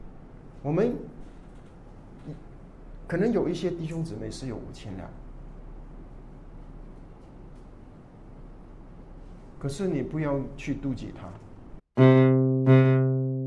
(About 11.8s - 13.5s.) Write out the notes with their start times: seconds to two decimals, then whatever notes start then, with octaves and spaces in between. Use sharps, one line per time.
11.98 C3
12.67 C3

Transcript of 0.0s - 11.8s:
我们。可能有一些弟兄姊妹是有五千两，可是你不要去妒忌他，